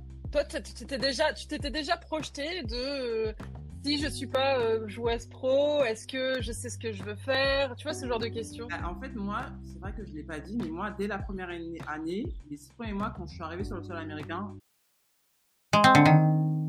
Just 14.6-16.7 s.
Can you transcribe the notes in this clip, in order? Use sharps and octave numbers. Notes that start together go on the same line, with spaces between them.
G#3
C4
D3
D#3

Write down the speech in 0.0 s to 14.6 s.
Toi, tu t'étais déjà, tu t'étais déjà projeté de euh, si je suis pas euh, joueuse pro, est-ce que je sais ce que je veux faire? Tu vois ce genre de questions. Bah, En fait, moi, c'est vrai que je l'ai pas dit, mais moi, dès la première année, année, les six premiers mois, quand je suis arrivée sur le sol américain,